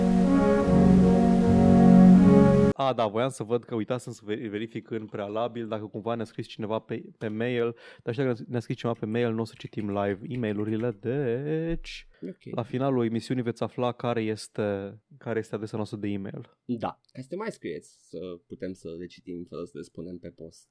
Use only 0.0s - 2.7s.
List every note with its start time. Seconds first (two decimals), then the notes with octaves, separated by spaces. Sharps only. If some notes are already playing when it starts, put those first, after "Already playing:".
Already playing: F#3 A#3
0.28 G#3 C#4
0.67 D#2 C#3 F#3 A#3
1.05 F#3 A#3
1.43 F#2 C#3 F#3 A#3
2.19 F#2 C#3 G#3 C#4